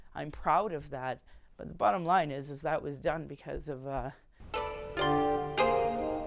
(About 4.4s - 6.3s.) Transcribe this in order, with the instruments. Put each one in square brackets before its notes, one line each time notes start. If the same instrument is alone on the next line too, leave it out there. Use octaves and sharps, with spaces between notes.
[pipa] A4 B4 D5
[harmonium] D3 G4 [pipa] F4 D5 C6
[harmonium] A#3 [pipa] G4 G#4 C5
[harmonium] D#3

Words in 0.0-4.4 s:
I'm proud of that. But the bottom line is, is that was done because of uh,